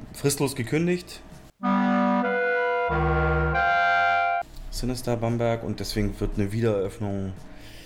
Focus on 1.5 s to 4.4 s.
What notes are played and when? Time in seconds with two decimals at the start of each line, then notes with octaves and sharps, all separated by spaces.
1.63 G3 B3
2.23 B4 F5
2.89 C#2 D#3
3.53 C5 F5 G5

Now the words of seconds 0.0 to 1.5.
fristlos gekündigt,